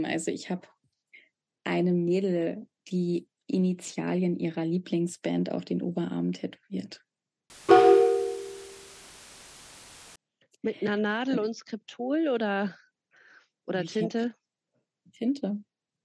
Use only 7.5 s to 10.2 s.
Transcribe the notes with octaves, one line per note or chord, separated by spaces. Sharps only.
F4 G4 A#4 F#5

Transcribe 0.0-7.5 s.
Also ich habe eine Mädel, die Initialien ihrer Lieblingsband auf den Oberarm tätowiert.